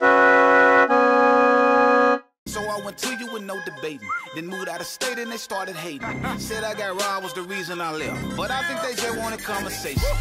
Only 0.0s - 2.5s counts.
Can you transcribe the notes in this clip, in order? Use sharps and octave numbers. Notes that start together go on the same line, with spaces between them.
C#4 F#4 B4 E5
B3 C#4 G#5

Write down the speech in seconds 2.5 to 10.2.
So I went to you with no debating. Then moved out of state and they started hating. Said I got robbed was the reason I left. But I think they just wanted conversation.